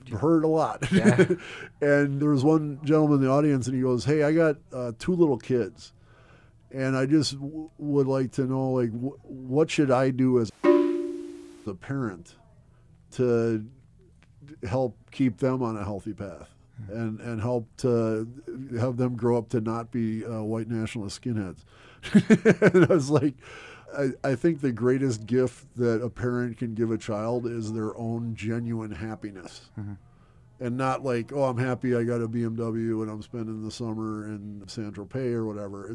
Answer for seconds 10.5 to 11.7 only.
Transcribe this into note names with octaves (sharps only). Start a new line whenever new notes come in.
D4 F4 F#4 D5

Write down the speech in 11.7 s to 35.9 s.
a parent to help keep them on a healthy path and and help to have them grow up to not be uh, white nationalist skinheads. and I was like, I, I think the greatest gift that a parent can give a child is their own genuine happiness. Mm-hmm. And not like, oh, I'm happy I got a BMW and I'm spending the summer in Saint-Tropez or whatever.